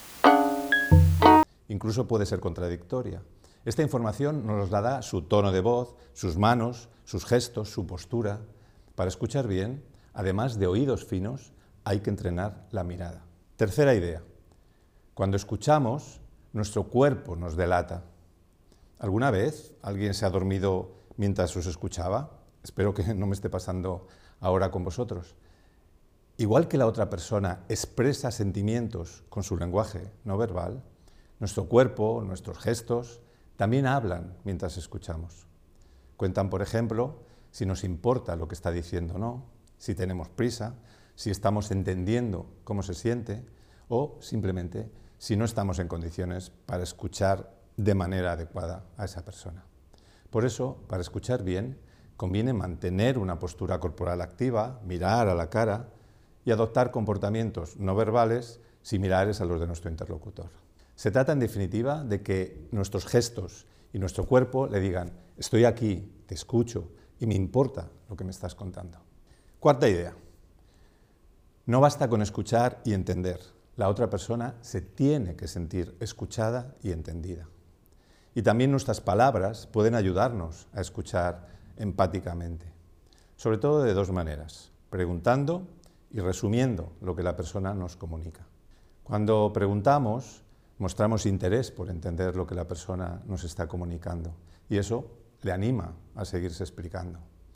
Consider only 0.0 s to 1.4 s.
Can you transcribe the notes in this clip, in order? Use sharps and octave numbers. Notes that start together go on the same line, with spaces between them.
C#3 D4 F#5
G#6
F2 D#3
A3 D#4 F#4